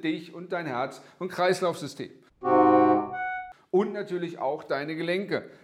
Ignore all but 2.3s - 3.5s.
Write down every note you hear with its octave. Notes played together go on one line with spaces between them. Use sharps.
G#2 C3 C4 F#4 G4
F#5